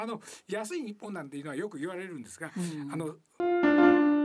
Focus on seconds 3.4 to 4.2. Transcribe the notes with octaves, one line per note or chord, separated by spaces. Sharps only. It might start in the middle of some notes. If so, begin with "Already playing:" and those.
Already playing: F4
D4
F4
D4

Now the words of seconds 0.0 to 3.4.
あの安い日本なんていうのはよく言われるんですが、うん、あの